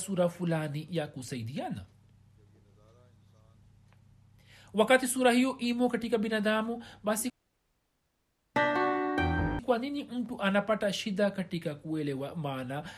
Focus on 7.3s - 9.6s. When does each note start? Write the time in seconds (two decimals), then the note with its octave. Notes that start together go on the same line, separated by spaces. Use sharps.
8.56 D4 G6 A#6 B6
8.75 F#4
9.18 E2 G5
9.38 G#1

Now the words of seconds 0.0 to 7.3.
sura fulani ya kusaidiana wakati sura hiyo imo katika binadamu basi